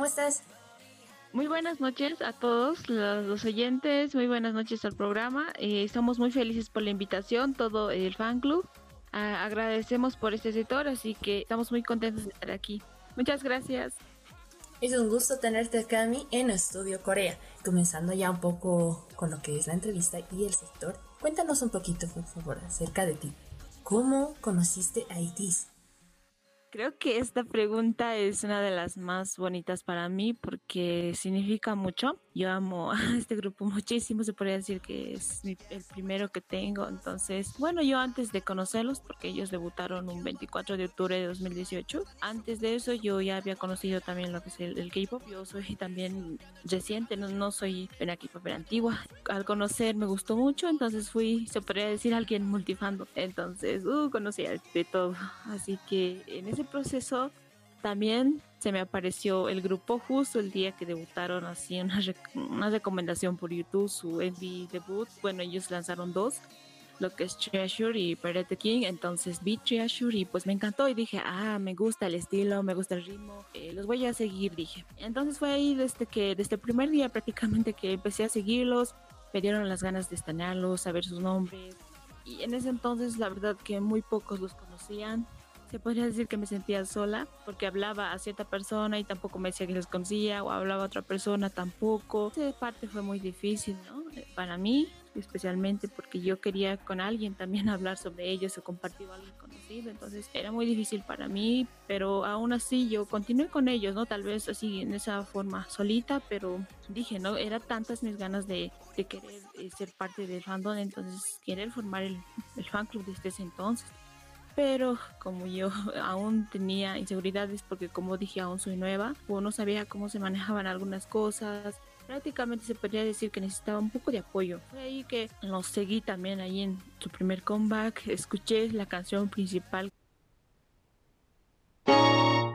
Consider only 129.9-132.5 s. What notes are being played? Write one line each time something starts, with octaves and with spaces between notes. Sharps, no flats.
A#2 C#4 D#4 G#4 A#5 C#6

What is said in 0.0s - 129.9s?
estás? Muy buenas noches a todos los, oyentes, muy buenas noches al programa. Eh, estamos muy felices por la invitación, todo el fan club. Agradecemos por este sector, así que estamos muy contentos de estar aquí. Muchas gracias. Es un gusto tenerte acá, Dami, en Estudio Corea. Comenzando ya un poco con lo que es la entrevista y el sector, cuéntanos un poquito, por favor, acerca de ti. ¿Cómo conociste a ITIS? Creo que esta pregunta es una de las más bonitas para mí porque significa mucho. Yo amo a este grupo muchísimo, se podría decir que es mi- el primero que tengo. Entonces, bueno, yo antes de conocerlos, porque ellos debutaron un 24 de octubre de 2018, antes de eso yo ya había conocido también lo que es el, el K-pop. Yo soy también reciente, no, no soy una K-popera antigua. Al conocer me gustó mucho, entonces fui, se podría decir, alguien multifando. Entonces, uh, conocía de todo. Así que en ese proceso también se me apareció el grupo justo el día que debutaron, así una, rec- una recomendación por YouTube, su MV debut. Bueno, ellos lanzaron dos, lo que es Treasure y Pirate King. Entonces vi Treasure y pues me encantó y dije, ah, me gusta el estilo, me gusta el ritmo, eh, los voy a seguir, dije. Entonces fue ahí desde que, desde el primer día prácticamente que empecé a seguirlos, me dieron las ganas de estanearlos, saber sus nombres. Y en ese entonces la verdad que muy pocos los conocían. Se podría decir que me sentía sola porque hablaba a cierta persona y tampoco me decía que los conocía o hablaba a otra persona tampoco. Esa parte fue muy difícil, ¿no? Para mí, especialmente porque yo quería con alguien también hablar sobre ellos o compartir algo conocido. Entonces era muy difícil para mí, pero aún así yo continué con ellos, ¿no? Tal vez así en esa forma solita, pero dije, ¿no? Era tantas mis ganas de, de querer eh, ser parte del fandom, entonces querer formar el, el fan club desde ese entonces pero como yo aún tenía inseguridades porque como dije aún soy nueva o no sabía cómo se manejaban algunas cosas prácticamente se podría decir que necesitaba un poco de apoyo. Fue ahí que los seguí también ahí en su primer comeback. Escuché la canción principal